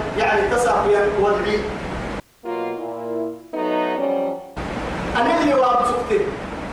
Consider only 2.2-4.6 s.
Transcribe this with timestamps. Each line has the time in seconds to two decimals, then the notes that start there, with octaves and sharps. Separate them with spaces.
2.45 B2 F#3 A#3 F4
2.78 A#2 E4
3.54 F#3 A3 B3 D#4
3.97 F2 F#3 G3 C#4